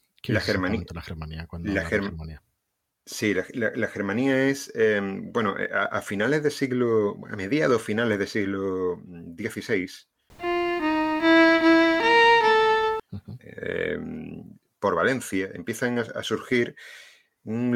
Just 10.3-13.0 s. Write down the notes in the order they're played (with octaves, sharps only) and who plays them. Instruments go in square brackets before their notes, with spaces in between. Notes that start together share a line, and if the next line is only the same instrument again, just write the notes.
[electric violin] F4
D#4
E4
E4
A#4
A4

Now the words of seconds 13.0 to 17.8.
em, por Valencia, empiezan a, surgir un